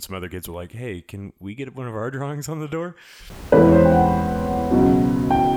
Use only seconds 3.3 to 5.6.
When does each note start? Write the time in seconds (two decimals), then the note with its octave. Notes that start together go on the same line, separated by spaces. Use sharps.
3.52 E2 C3 E3 G#3 B4
3.68 C#5
3.72 C5
3.85 G5
3.92 F#5
4.71 C#2 B2 F#3
5.30 G5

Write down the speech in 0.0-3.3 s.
some other kids were like, "Hey, can we get one of our drawings on the door?"